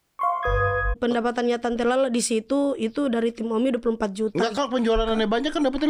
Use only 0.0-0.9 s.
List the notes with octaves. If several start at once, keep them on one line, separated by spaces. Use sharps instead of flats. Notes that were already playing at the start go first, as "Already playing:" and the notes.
F5 C6 C#6
G1 B4 D#6 G#6